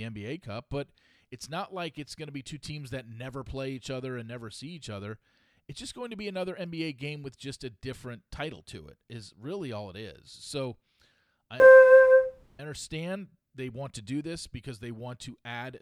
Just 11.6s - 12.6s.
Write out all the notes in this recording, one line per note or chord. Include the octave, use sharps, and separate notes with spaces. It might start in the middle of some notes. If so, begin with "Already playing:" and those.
Already playing: C5